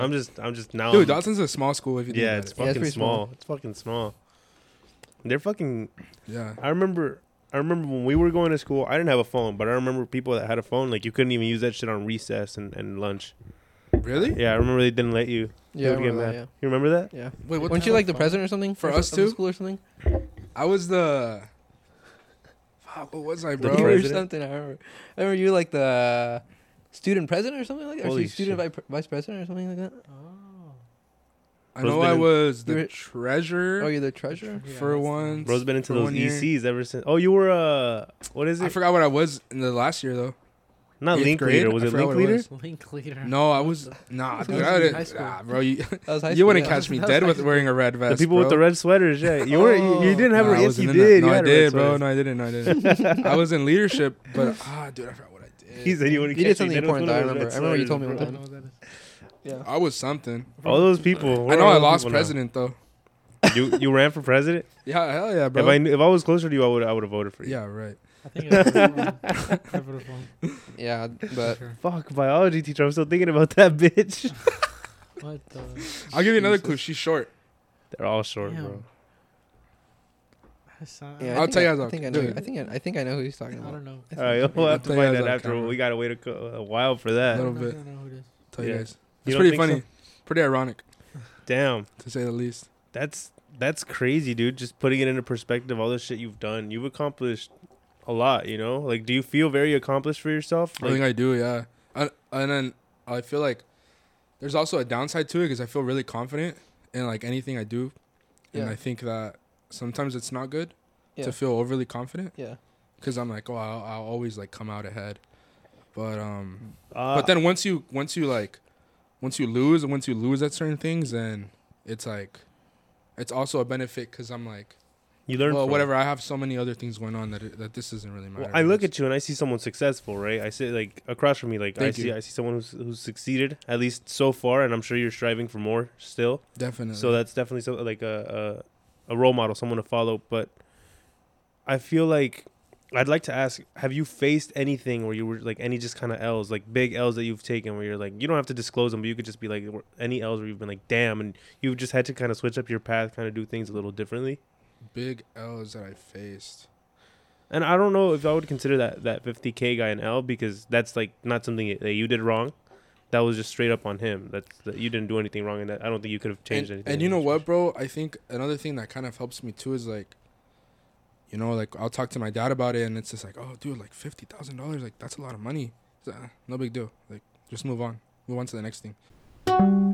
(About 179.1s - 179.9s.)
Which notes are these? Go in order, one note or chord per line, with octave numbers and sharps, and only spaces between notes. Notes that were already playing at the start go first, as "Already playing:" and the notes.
F#4
G3